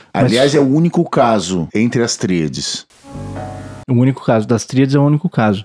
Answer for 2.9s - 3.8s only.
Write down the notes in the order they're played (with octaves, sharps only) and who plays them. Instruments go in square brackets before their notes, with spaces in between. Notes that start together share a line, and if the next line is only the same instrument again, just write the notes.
[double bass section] G1 D3 C#4
[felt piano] C2 D#5 F#5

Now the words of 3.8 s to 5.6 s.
o único caso das tríades é o único caso.